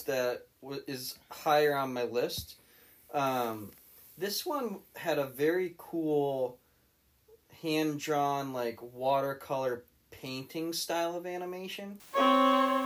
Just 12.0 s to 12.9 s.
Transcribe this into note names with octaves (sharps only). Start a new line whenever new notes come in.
C4 C#5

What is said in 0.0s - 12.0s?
that is higher on my list. Um, this one had a very cool hand drawn, like watercolor painting style of animation.